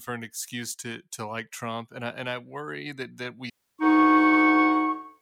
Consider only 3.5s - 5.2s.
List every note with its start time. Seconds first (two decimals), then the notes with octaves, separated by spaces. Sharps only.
3.81 D2 D#4 F#5 C#6